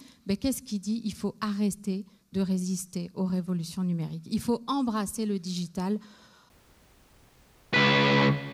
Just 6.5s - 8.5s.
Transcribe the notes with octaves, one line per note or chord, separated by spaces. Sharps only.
C#2 B4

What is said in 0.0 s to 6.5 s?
ben, qu'est-ce qu'il dit? Il faut arrêter de résister aux révolutions numériques. Il faut embrasser le digital.